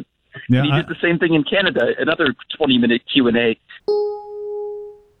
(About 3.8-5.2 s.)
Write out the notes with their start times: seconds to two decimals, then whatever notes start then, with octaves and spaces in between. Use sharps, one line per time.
3.88 G#4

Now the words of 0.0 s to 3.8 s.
of them. Yeah, he I, did the same thing in Canada, another 20 minute Q and A.